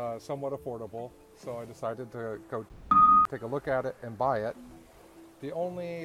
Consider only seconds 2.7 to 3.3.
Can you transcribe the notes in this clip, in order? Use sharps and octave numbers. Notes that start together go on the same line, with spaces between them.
D#6